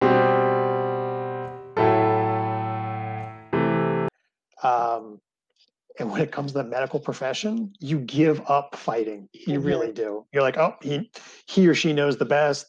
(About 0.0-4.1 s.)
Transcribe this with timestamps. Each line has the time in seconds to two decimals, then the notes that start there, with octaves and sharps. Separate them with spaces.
0.01 B2 G3 C4 G4
1.77 A2 F#3 A3 E4 A4
3.53 C3 E3 A3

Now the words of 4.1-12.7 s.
Um, and when it comes to the medical profession, you give up fighting. You Mhm. really do. You're like, oh, he, he or she knows the best.